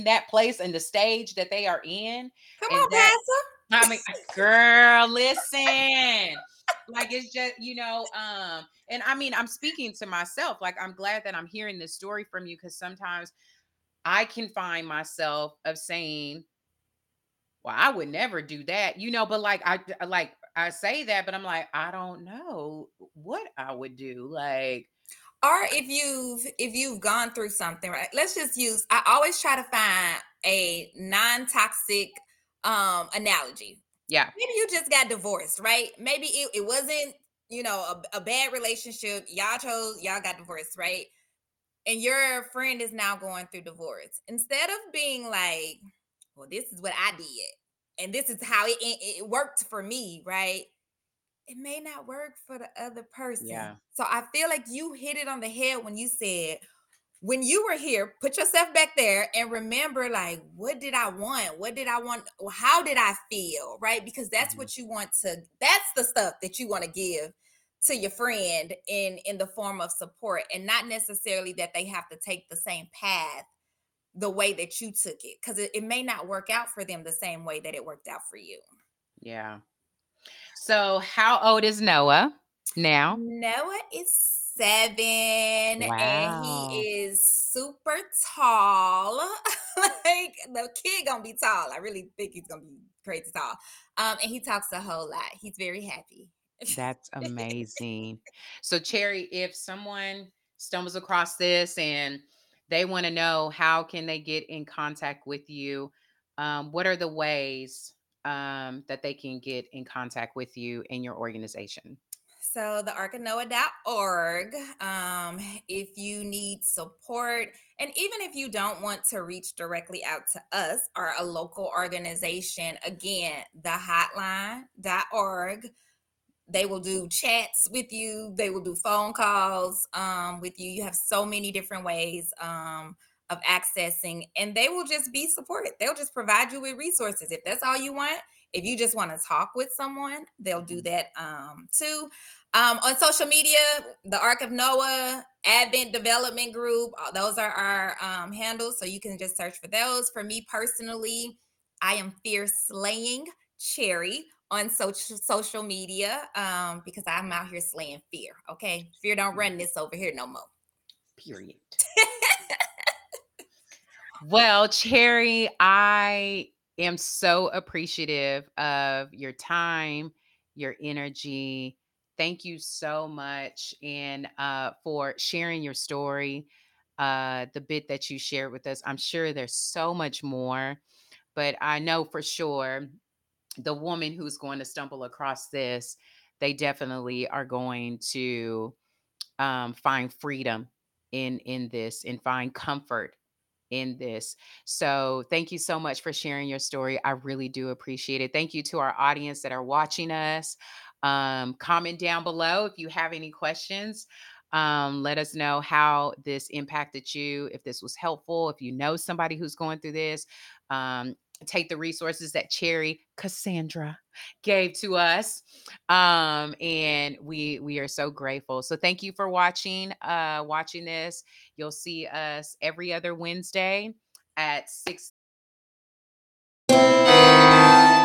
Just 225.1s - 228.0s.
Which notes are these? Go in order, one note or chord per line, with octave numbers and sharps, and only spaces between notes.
C4 E4
D#3 B4 F#5
A5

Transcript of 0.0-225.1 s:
that place and the stage that they are in Come And on, that- Pastor. I mean, girl, listen. Like it's just, you know, um, and I mean, I'm speaking to myself. Like, I'm glad that I'm hearing this story from you because sometimes I can find myself of saying, Well, I would never do that, you know, but like I like I say that, but I'm like, I don't know what I would do. Like, or if you've if you've gone through something right? Let's just use i always try to find a non-toxic um analogy. Yeah, maybe you just got divorced right? Maybe it, it wasn't you know a, a bad relationship. Y'all chose y'all got divorced right? And your friend is now going through divorce. Instead of being like well this is what i did and this is how it, it, it worked for me right it may not work for the other person. Yeah. So I feel like you hit it on the head when you said, when you were here, put yourself back there and remember, like, what did I want? What did I want? How did I feel? Right? Because that's Mhm. what you want to, that's the stuff that you want to give to your friend in in the form of support and not necessarily that they have to take the same path the way that you took it because it, it may not work out for them the same way that it worked out for you yeah. So, how old is Noah now? Noah is seven Wow. and he is super tall. like the kid gonna be tall. I really think he's gonna be crazy tall. Um, and he talks a whole lot. He's very happy. That's amazing. so, Cherry, if someone stumbles across this and they want to know how can they get in contact with you, um, what are the ways um, that they can get in contact with you and your organization? So the arkofnoah.org. Um, if you need support, and even if you don't want to reach directly out to us or a local organization, again, the hotline.org. They will do chats with you, they will do phone calls um, with you. You have so many different ways um, of accessing, and they will just be supported. They'll just provide you with resources. If that's all you want, if you just want to talk with someone, they'll do that um, too. Um, on social media, the Ark of Noah, Advent Development Group, uh, those are our um, handles. So you can just search for those. For me personally, I am Fierce Slaying Cherry on social social media um, because I'm out here slaying fear. Okay, fear don't run this over here no more. Period. well, Cherry, I am so appreciative of your time, your energy. thank you so much and uh, for sharing your story, uh, the bit that you shared with us. I'm sure there's so much more, but I know for sure the woman who's going to stumble across this, they definitely are going to um, find freedom in in this and find comfort in this. So, thank you so much for sharing your story. I really do appreciate it. Thank you to our audience that are watching us. Um, comment down below if you have any questions. Um, let us know how this impacted you, if this was helpful, if you know somebody who's going through this. Um, take the resources that Cherry Cassandra gave to us. Um, and we we are so grateful. So thank you for watching, uh, watching this. You'll see us every other Wednesday at 6